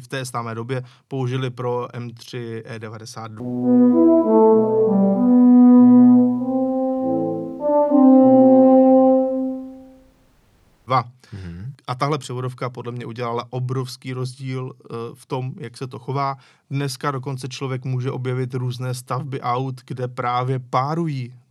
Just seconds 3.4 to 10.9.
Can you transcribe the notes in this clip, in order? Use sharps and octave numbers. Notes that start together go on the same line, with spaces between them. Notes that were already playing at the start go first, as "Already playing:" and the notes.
Already playing: B2
B3
E4
A3
B2 A3
G3
B3
B2
C4
A2 E3
D4
C4
B2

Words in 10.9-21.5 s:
Mm-hmm. A tahle převodovka podle mě udělala obrovský rozdíl uh, v tom, jak se to chová. Dneska dokonce člověk může objevit různé stavby aut, kde právě párují